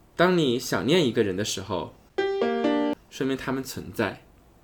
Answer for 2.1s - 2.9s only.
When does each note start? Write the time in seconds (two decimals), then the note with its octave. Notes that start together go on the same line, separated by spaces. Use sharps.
2.18 G4
2.41 A#3
2.64 D4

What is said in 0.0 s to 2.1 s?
当你想念一个人的时候，